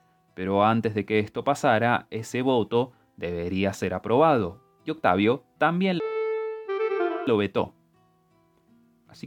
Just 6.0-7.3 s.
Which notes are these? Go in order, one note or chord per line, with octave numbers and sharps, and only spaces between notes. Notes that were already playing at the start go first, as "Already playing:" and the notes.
Already playing: A4
G4
A4
G4
F4
E4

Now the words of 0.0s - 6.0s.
pero antes de que esto pasara, ese voto debería ser aprobado, y Octavio también